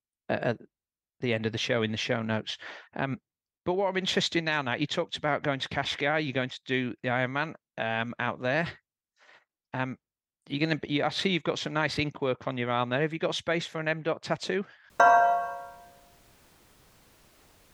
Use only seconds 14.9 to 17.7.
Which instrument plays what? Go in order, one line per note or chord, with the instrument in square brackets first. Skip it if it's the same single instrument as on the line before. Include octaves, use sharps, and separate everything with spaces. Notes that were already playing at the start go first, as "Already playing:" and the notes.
[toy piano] B4 C#5 F5 A#5 B5 C#6